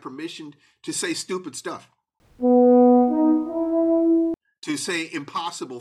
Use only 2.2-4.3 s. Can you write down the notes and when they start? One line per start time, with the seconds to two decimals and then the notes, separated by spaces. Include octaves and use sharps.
2.42 B3
3.09 D#4
3.47 E4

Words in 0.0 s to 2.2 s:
permission to say stupid stuff,